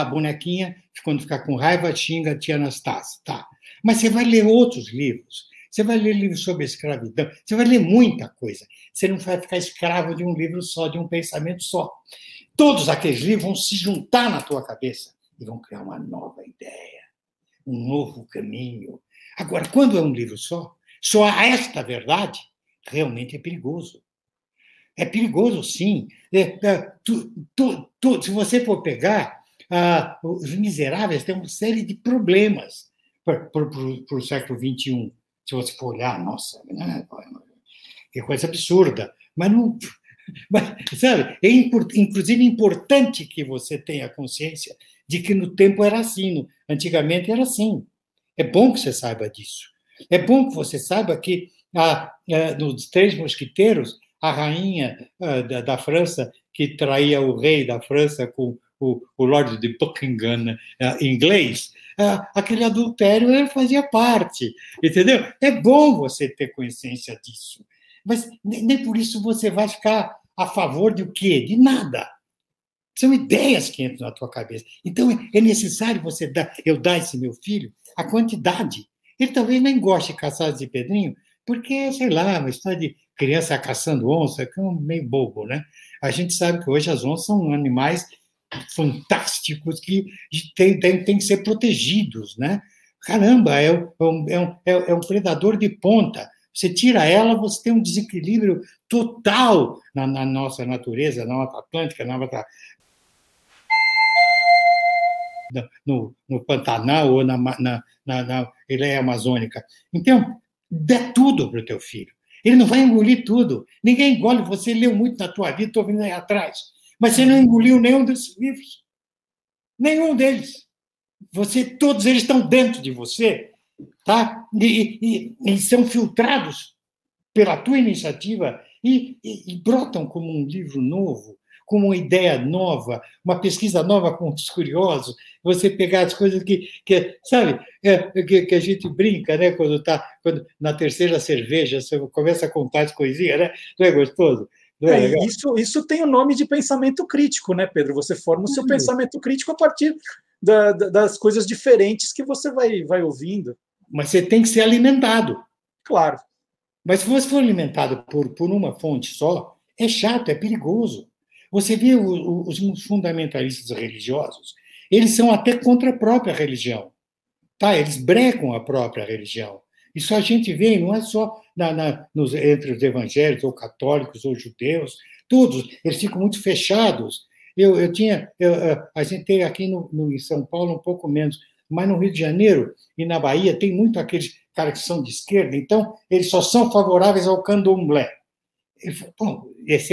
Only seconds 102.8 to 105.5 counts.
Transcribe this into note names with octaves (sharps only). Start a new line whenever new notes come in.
A5 C7
F5